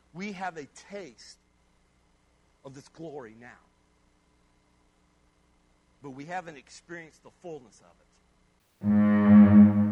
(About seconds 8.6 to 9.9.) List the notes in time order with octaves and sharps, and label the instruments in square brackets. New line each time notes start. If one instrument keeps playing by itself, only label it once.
[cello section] G#2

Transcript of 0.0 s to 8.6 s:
we have a taste of this glory now. But we haven't experienced the fullness of it.